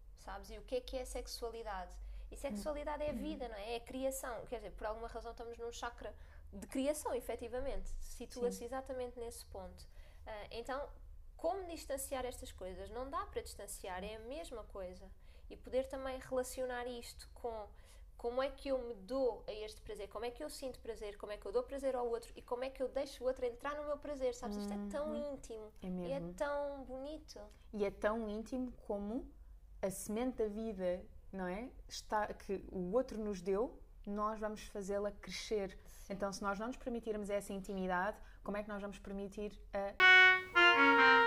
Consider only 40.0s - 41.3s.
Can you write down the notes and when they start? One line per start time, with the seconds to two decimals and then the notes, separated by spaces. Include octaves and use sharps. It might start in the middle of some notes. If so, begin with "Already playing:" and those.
Already playing: F#4
40.55 F4 A#4
40.77 C#4
40.98 C4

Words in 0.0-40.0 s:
sabes? E o que é que é a sexualidade. E sexualidade é a vida, não é? É a criação. Quer dizer, por alguma razão estamos num chakra de criação, efetivamente. Situa-se exatamente nesse ponto. Uh, então, como distanciar estas coisas? Não dá para distanciar, é a mesma coisa e poder também relacionar isto com como é que eu me dou a este prazer, como é que eu sinto prazer, como é que eu dou prazer ao outro e como é que eu deixo o outro entrar no meu prazer, sabes? Isto é tão uhum. íntimo é mesmo. e é tão bonito. E é tão íntimo como a semente da vida, não é? Está, que o outro nos deu, nós vamos fazê-la crescer. Sim. Então, se nós não nos permitirmos essa intimidade, como é que nós vamos permitir a